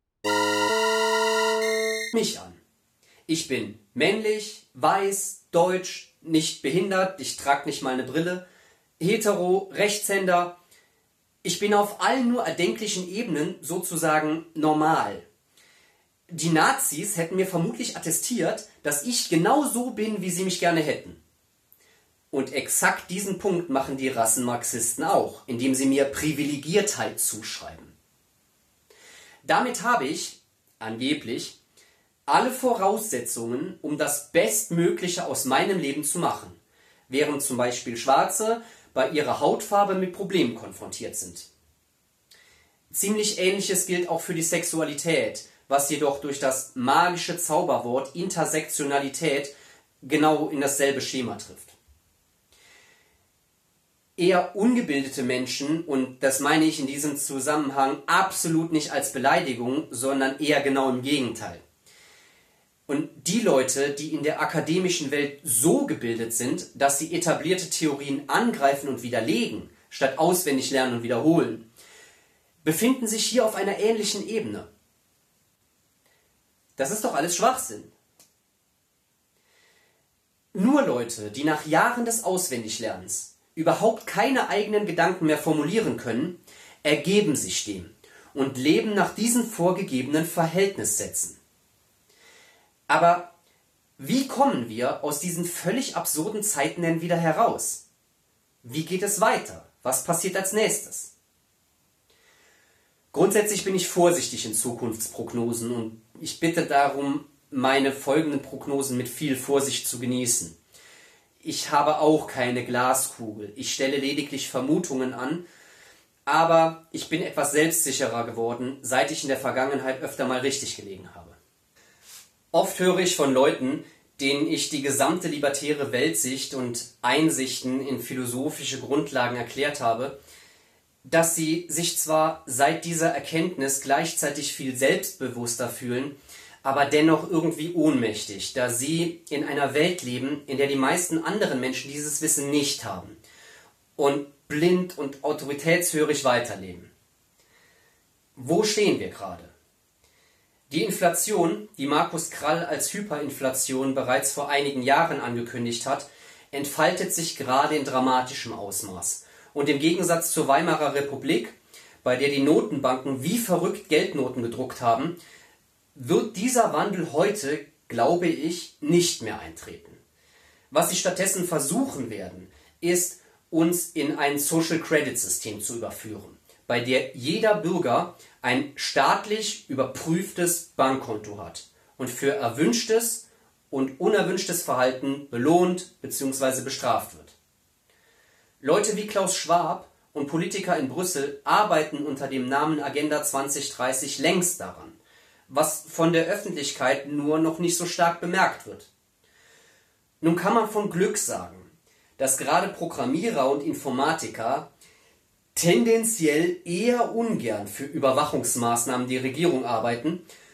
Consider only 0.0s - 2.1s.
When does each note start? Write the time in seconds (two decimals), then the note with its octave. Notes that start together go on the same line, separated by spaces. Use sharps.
0.24 G#2 A#5 B5 F6
0.69 A3
1.61 A#6 C7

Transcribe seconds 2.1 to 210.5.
mich an. Ich bin männlich, weiß, deutsch, nicht behindert, ich trage nicht mal eine Brille, hetero, Rechtshänder. Ich bin auf allen nur erdenklichen Ebenen sozusagen normal. Die Nazis hätten mir vermutlich attestiert, dass ich genau so bin, wie sie mich gerne hätten. Und exakt diesen Punkt machen die Rassenmarxisten auch, indem sie mir Privilegiertheit zuschreiben. Damit habe ich, angeblich, alle Voraussetzungen, um das Bestmögliche aus meinem Leben zu machen, während zum Beispiel Schwarze bei ihrer Hautfarbe mit Problemen konfrontiert sind. Ziemlich ähnliches gilt auch für die Sexualität, was jedoch durch das magische Zauberwort Intersektionalität genau in dasselbe Schema trifft eher ungebildete Menschen, und das meine ich in diesem Zusammenhang absolut nicht als Beleidigung, sondern eher genau im Gegenteil. Und die Leute, die in der akademischen Welt so gebildet sind, dass sie etablierte Theorien angreifen und widerlegen, statt auswendig lernen und wiederholen, befinden sich hier auf einer ähnlichen Ebene. Das ist doch alles Schwachsinn. Nur Leute, die nach Jahren des Auswendiglernens überhaupt keine eigenen Gedanken mehr formulieren können, ergeben sich dem und leben nach diesen vorgegebenen Verhältnissätzen. Aber wie kommen wir aus diesen völlig absurden Zeiten denn wieder heraus? Wie geht es weiter? Was passiert als nächstes? Grundsätzlich bin ich vorsichtig in Zukunftsprognosen und ich bitte darum, meine folgenden Prognosen mit viel Vorsicht zu genießen. Ich habe auch keine Glaskugel. Ich stelle lediglich Vermutungen an, aber ich bin etwas selbstsicherer geworden, seit ich in der Vergangenheit öfter mal richtig gelegen habe. Oft höre ich von Leuten, denen ich die gesamte libertäre Weltsicht und Einsichten in philosophische Grundlagen erklärt habe, dass sie sich zwar seit dieser Erkenntnis gleichzeitig viel selbstbewusster fühlen, aber dennoch irgendwie ohnmächtig, da sie in einer Welt leben, in der die meisten anderen Menschen dieses Wissen nicht haben und blind und autoritätshörig weiterleben. Wo stehen wir gerade? Die Inflation, die Markus Krall als Hyperinflation bereits vor einigen Jahren angekündigt hat, entfaltet sich gerade in dramatischem Ausmaß. Und im Gegensatz zur Weimarer Republik, bei der die Notenbanken wie verrückt Geldnoten gedruckt haben, wird dieser Wandel heute, glaube ich, nicht mehr eintreten. Was sie stattdessen versuchen werden, ist, uns in ein Social Credit System zu überführen, bei der jeder Bürger ein staatlich überprüftes Bankkonto hat und für erwünschtes und unerwünschtes Verhalten belohnt bzw. bestraft wird. Leute wie Klaus Schwab und Politiker in Brüssel arbeiten unter dem Namen Agenda 2030 längst daran, was von der Öffentlichkeit nur noch nicht so stark bemerkt wird. Nun kann man von Glück sagen, dass gerade Programmierer und Informatiker tendenziell eher ungern für Überwachungsmaßnahmen der Regierung arbeiten